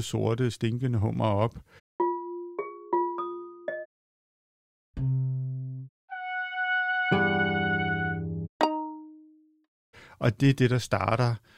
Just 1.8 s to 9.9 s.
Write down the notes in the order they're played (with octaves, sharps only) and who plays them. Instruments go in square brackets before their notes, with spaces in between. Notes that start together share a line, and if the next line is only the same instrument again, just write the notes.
[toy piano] F4
G#4
F4
D#6
D#5
[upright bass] C3
[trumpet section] F#5
[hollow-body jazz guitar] E2 G2 G3
[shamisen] D#4 A#5